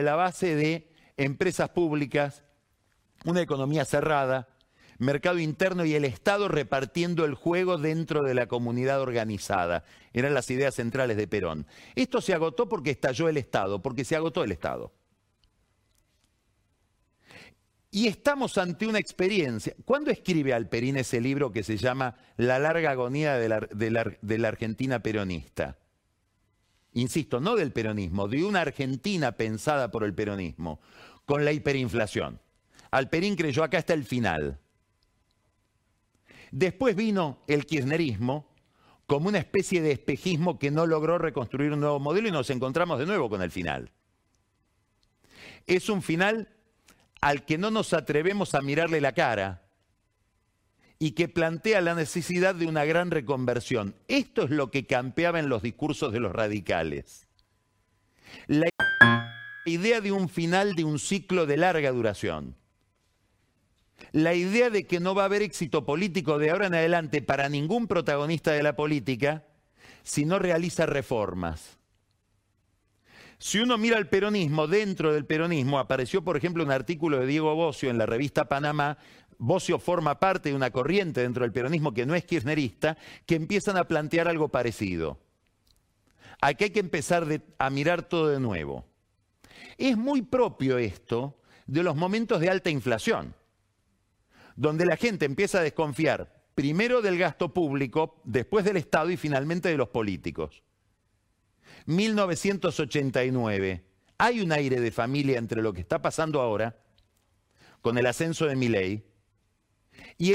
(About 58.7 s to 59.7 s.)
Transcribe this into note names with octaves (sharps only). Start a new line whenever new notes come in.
G6
A#2 G#6